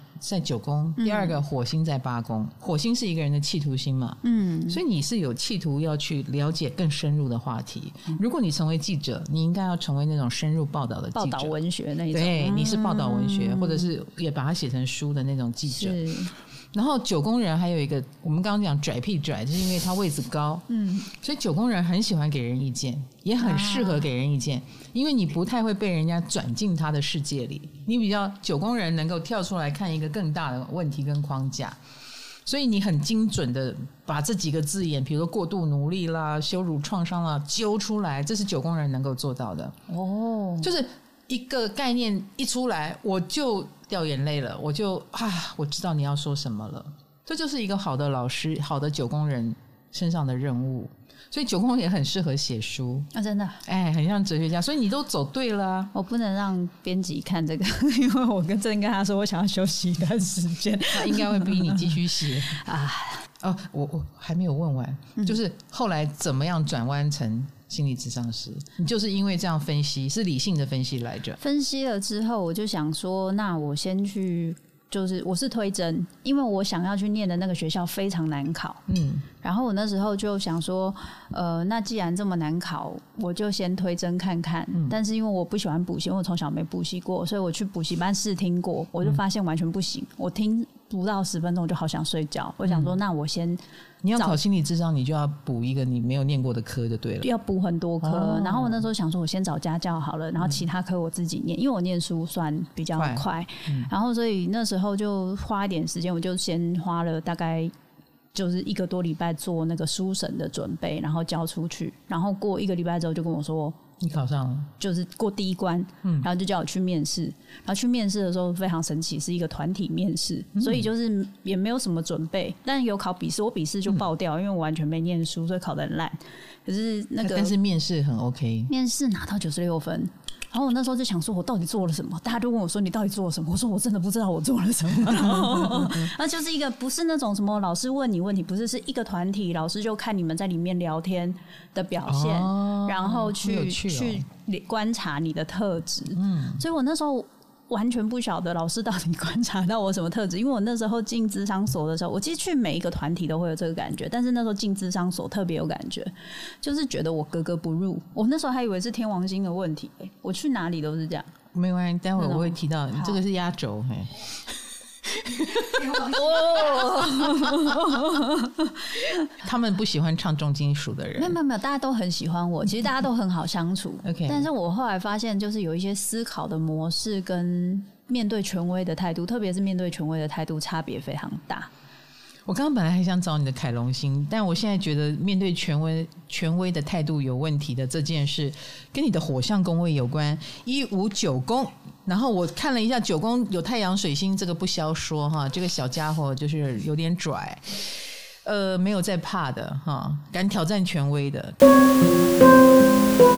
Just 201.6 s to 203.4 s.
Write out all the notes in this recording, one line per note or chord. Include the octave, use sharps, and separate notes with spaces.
C4 C#5
F3
C4 C5
G#3
F3 B4